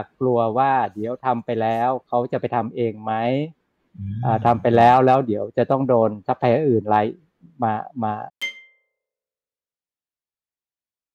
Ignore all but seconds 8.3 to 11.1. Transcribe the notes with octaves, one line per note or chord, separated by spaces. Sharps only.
C7 G7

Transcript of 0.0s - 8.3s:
กลัวว่าเดี๋ยวทำไปแล้วเขาจะไปทำเองไหมทำไปแล้วแล้วเดี๋ยวจะต้องโดนซัพพลายอื่นไล่มามา